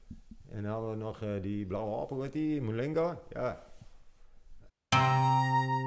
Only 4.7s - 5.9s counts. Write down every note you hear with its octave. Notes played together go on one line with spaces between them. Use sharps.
C3 C4 A#5